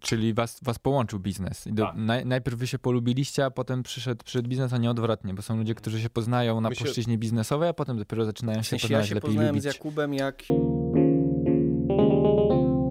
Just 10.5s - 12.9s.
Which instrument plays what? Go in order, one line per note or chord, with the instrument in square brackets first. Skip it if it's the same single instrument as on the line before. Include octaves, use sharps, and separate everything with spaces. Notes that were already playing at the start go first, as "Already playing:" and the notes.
Already playing: [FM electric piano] D#2 C#3 F3 A#3
D#2 C#3 F3
D#2 C#3 F3
G3
D#2 C#3 F3 G#3
G3
G#3
G#3
D2 C3 F3 C4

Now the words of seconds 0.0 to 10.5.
Czyli was, was połączył biznes. I do, Tak. naj, najpierw wy się polubiliście, a potem przyszedł, przyszedł biznes, a nie odwrotnie, bo są ludzie, którzy się poznają na My się- płaszczyźnie biznesowej, a potem dopiero zaczynają się sensie ja poznawać się lepiej poznałem lubić. z Jakubem, jak